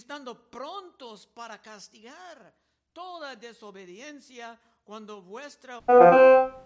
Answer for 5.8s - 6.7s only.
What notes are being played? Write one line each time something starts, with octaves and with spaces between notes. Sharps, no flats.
B3
F3
C4